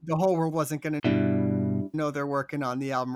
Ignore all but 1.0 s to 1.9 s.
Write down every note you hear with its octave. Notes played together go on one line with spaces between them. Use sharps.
G2 B2 G3 D4 E4